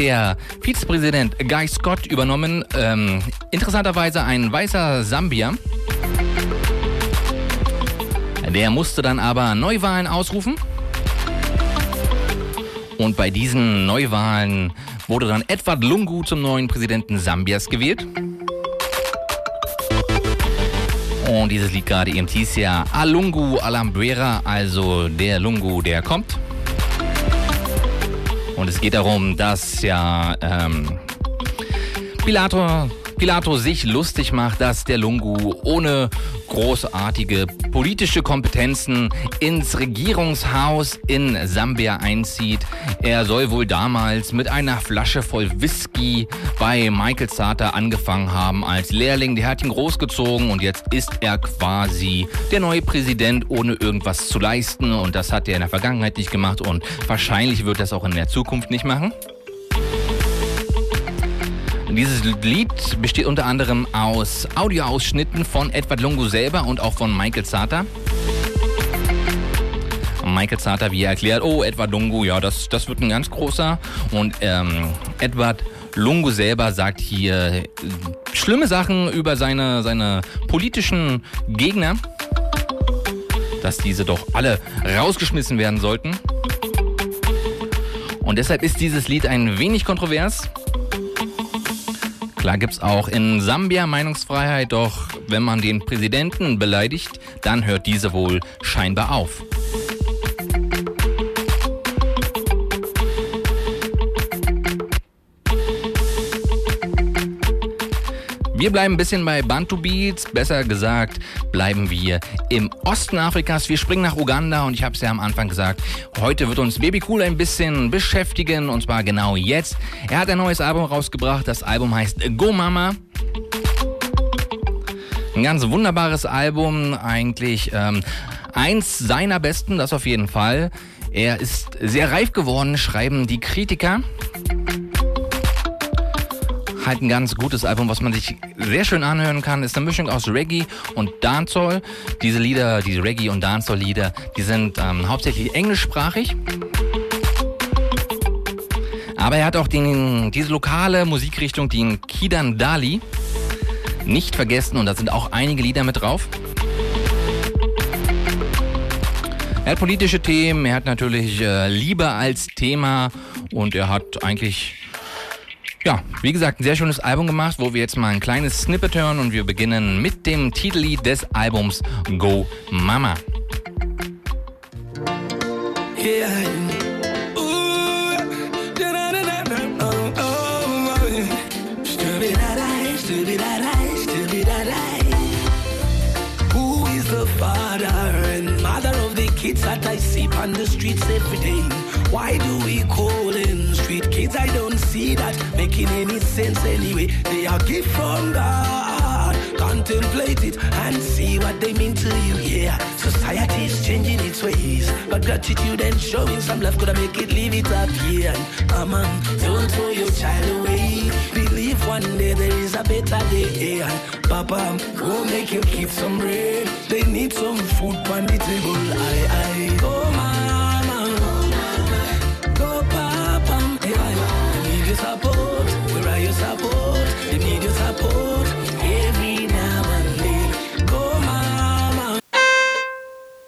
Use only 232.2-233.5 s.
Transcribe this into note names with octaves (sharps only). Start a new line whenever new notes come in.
C5